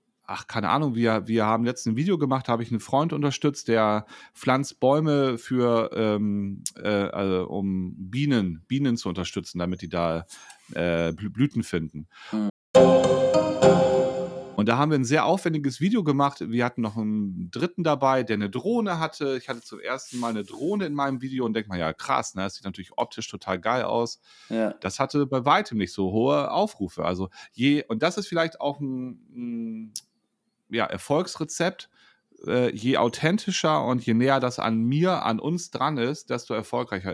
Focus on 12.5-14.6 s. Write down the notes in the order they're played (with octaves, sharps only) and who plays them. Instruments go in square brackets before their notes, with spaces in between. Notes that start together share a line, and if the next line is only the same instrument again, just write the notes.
[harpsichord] C3 F3 G#3 C4 C5
C5
D#4
C3 F3 G#3 C4 F4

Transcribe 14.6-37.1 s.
Und da haben wir ein sehr aufwendiges Video gemacht. Wir hatten noch einen dritten dabei, der eine Drohne hatte. Ich hatte zum ersten Mal eine Drohne in meinem Video und denke mal, ja krass, ne? das sieht natürlich optisch total geil aus. Ja. Das hatte bei weitem nicht so hohe Aufrufe. Also je, und das ist vielleicht auch ein, ein ja, Erfolgsrezept äh, je authentischer und je näher das an mir, an uns dran ist, desto erfolgreicher